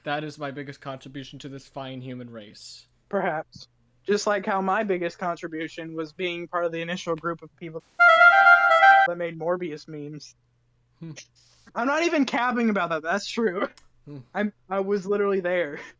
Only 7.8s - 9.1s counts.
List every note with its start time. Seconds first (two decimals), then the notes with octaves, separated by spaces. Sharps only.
8.00 F5
8.08 E5
8.20 F5
8.32 G5
8.45 F5
8.70 E5
8.82 G5